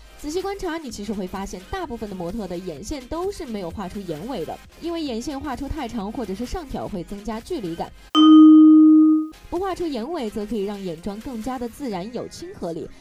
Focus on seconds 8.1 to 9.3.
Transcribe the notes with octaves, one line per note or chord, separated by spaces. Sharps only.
D#4